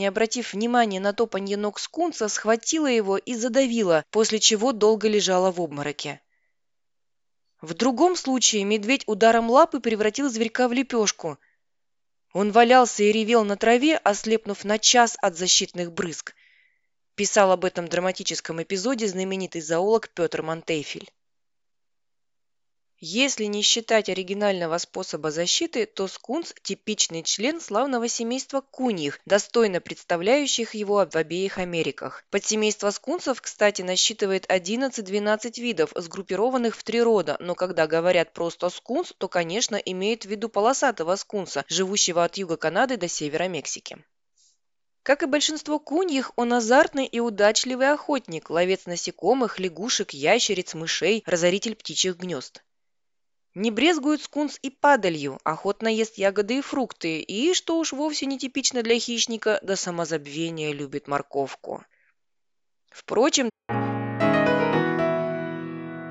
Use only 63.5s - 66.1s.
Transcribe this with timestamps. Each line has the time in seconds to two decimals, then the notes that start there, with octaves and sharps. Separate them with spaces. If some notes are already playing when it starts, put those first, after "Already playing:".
63.69 A#2 G#3 C#4
64.20 D#3 G#3 C#4 E5
64.33 D#5
64.46 B4
64.60 A#4
64.73 E3 B3 F#4
64.99 E4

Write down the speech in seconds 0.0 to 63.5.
обратив внимания на топанье ног скунса, схватила его и задавила, после чего долго лежала в обмороке. В другом случае медведь ударом лапы превратил зверька в лепешку. Он валялся и ревел на траве, ослепнув на час от защитных брызг. Писал об этом драматическом эпизоде знаменитый зоолог Петр Монтейфель. Если не считать оригинального способа защиты, то скунс– типичный член славного семейства куньих, достойно представляющих его в обеих Америках. Подсемейство скунсов, кстати, насчитывает 11-12 видов, сгруппированных в три рода, но когда говорят просто скунс, то, конечно, имеют в виду полосатого скунса, живущего от юга Канады до севера Мексики. Как и большинство куньих, он азартный и удачливый охотник, ловец насекомых, лягушек, ящериц, мышей, разоритель птичьих гнезд. Не брезгует скунс и падалью, охотно ест ягоды и фрукты, и, что уж вовсе не типично для хищника, до самозабвения любит морковку. Впрочем,